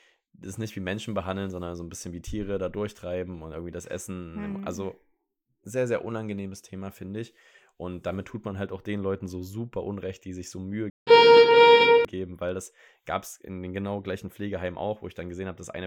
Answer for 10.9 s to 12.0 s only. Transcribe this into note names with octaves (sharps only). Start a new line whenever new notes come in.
A#4
A#4